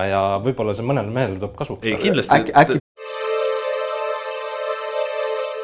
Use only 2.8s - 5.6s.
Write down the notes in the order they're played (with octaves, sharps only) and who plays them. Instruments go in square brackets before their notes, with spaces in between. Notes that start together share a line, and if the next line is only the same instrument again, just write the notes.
[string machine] A4 C5 D5 D#5 E6